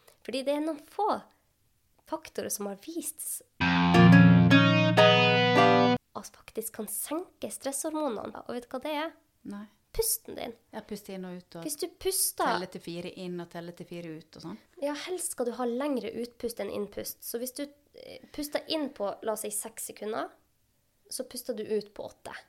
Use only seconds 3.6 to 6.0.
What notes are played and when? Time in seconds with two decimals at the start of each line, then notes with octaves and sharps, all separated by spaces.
3.61 F2 G6
3.94 A#2 D#3 F3 A#3 F4
4.12 C#4
4.51 C#4 D#4
4.97 B3 G#4 D#5 A#5
5.55 D4 G4 F5